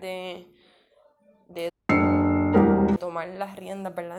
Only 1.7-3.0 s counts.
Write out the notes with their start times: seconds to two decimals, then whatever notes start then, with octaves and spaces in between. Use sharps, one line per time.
1.89 F#1 D3 E6 C7 C#7
2.54 E1 C2 G4 A#4 A#5